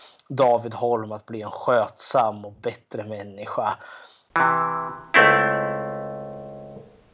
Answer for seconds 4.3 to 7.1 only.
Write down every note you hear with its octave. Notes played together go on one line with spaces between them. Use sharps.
C3 E3
C#2 A3 C4 E4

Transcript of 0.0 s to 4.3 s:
David Holm att bli en skötsam och bättre människa.